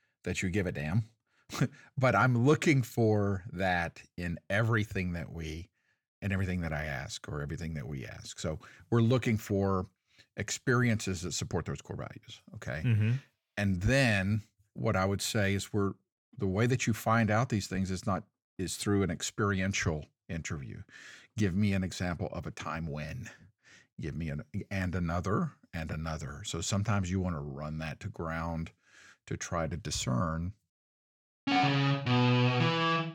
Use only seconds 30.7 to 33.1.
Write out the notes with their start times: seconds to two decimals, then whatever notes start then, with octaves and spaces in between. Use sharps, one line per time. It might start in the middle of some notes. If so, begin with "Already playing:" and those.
31.48 C#4 F#5
31.63 C#3
32.06 B2
32.60 E3